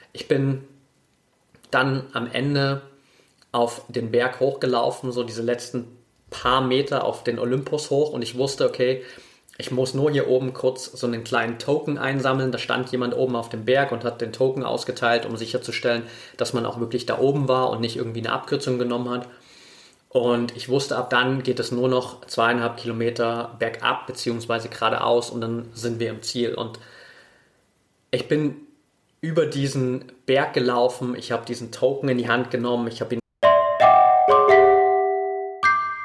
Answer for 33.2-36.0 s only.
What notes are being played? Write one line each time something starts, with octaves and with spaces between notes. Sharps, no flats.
D5 E5 C6
D#5 E5 F#5 G5 D6
G#4 C#5 C6 D6
G4 E5 F#5 B6
D6 G6 C7